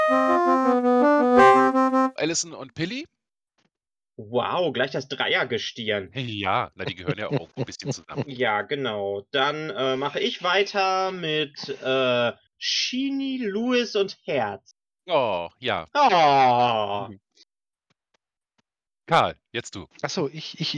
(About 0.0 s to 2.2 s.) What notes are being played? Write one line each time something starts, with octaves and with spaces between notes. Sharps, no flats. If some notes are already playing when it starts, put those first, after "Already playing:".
Already playing: D#5
C4
F4
C4
B3
B3
D4
B3
G4 C5
C4
C4
C4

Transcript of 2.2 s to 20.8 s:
Allison und Pilly. Wow, gleich das Dreiergestirn. Ja, na, die gehören ja auch ein bisschen zusammen. Ja, genau. Dann äh, mache ich weiter mit äh, Sheeny, Lewis und Herz. Oh, ja. Oh, Karl, jetzt du. Achso, ich, ich,